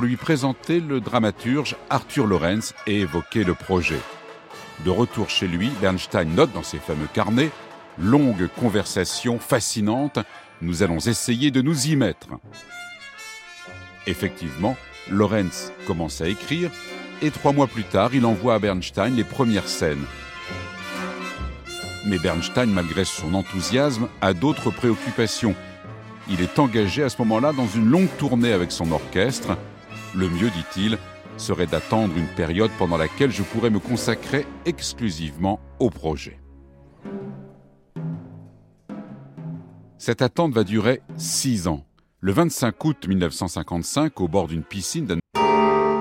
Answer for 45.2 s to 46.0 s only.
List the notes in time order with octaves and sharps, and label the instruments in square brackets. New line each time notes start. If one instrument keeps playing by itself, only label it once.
[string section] D2 [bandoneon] A3 G4 [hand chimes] G#4 A#5 D#6 [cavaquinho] A#4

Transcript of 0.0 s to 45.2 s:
lui présenter le dramaturge Arthur Lorenz et évoquer le projet. De retour chez lui, Bernstein note dans ses fameux carnets Longue conversation fascinante, nous allons essayer de nous y mettre. Effectivement, Lorenz commence à écrire et trois mois plus tard, il envoie à Bernstein les premières scènes. Mais Bernstein, malgré son enthousiasme, a d'autres préoccupations. Il est engagé à ce moment-là dans une longue tournée avec son orchestre. Le mieux, dit-il, serait d'attendre une période pendant laquelle je pourrais me consacrer exclusivement au projet. Cette attente va durer six ans. Le 25 août 1955, au bord d'une piscine d'un